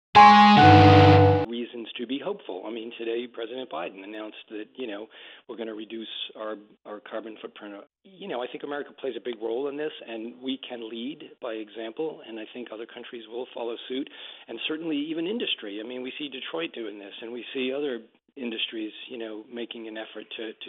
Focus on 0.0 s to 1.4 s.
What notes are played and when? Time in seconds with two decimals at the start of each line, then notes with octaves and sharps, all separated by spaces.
0.16 G#3 G#5 C6 C#6
0.57 G2 D3 D#3 F#5 F#6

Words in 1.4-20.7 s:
reasons to be hopeful. I mean, today President Biden announced that you know we're going to reduce our our carbon footprint. You know, I think America plays a big role in this, and we can lead by example. And I think other countries will follow suit, and certainly even industry. I mean, we see Detroit doing this, and we see other industries, you know, making an effort to to